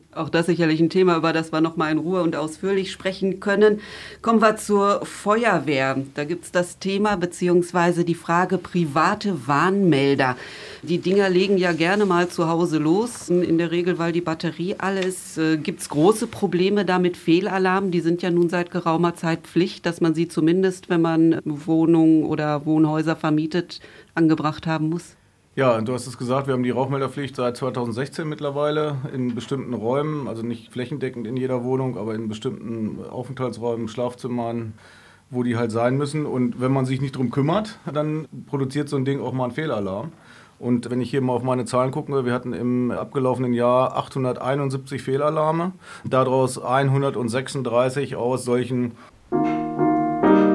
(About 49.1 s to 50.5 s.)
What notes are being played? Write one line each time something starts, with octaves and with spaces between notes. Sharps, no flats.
D#3 A#3 F4
D#3 A#3 F4
G3 A#3 D#4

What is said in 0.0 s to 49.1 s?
Auch das sicherlich ein Thema, über das wir noch mal in Ruhe und ausführlich sprechen können. Kommen wir zur Feuerwehr. Da gibt es das Thema bzw. die Frage private Warnmelder. Die Dinger legen ja gerne mal zu Hause los, in der Regel, weil die Batterie alles. Äh, gibt es große Probleme damit Fehlalarm? Die sind ja nun seit geraumer Zeit Pflicht, dass man sie zumindest, wenn man Wohnungen oder Wohnhäuser vermietet, angebracht haben muss. Ja, du hast es gesagt, wir haben die Rauchmelderpflicht seit 2016 mittlerweile in bestimmten Räumen, also nicht flächendeckend in jeder Wohnung, aber in bestimmten Aufenthaltsräumen, Schlafzimmern, wo die halt sein müssen. Und wenn man sich nicht drum kümmert, dann produziert so ein Ding auch mal einen Fehlalarm. Und wenn ich hier mal auf meine Zahlen gucke, wir hatten im abgelaufenen Jahr 871 Fehlalarme, daraus 136 aus solchen,